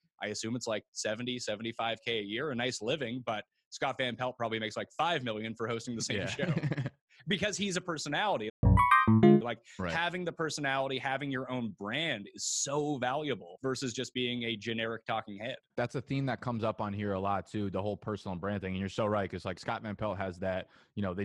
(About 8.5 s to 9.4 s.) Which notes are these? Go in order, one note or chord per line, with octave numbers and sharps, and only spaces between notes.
A#1 F#2
B5 C#6
C6 D6 D#6 G6 A#6
A2
D3 G#3 F4